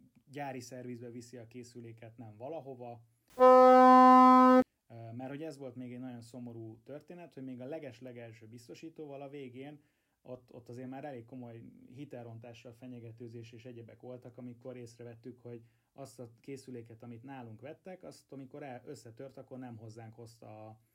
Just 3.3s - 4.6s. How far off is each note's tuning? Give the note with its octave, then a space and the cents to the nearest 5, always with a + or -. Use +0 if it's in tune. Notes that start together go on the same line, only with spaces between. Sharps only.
C4 -45